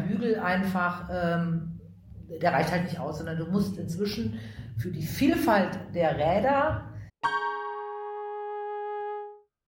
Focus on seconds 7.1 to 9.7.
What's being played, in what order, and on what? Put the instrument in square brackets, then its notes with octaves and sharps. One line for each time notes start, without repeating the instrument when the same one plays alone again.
[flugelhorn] G#4 [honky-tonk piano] A#5 C#6 G6